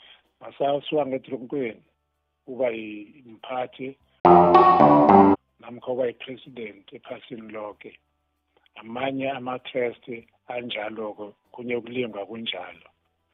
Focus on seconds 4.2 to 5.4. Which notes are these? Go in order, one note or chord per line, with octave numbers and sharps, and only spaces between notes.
F2
F#4
D2
G2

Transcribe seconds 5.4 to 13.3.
namkha uba yi-president ephasini lonke amanye ama-trust anjalo-ko kunye ukulingwa kunjalo.